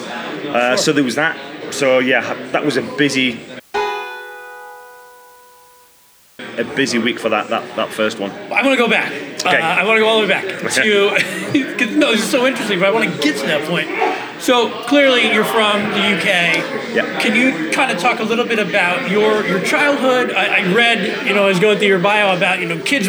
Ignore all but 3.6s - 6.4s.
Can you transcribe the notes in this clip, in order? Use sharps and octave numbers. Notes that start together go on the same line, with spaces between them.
F#4 G#4 B4 A5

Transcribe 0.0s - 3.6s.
Uh, So there was that. So yeah, that was a busy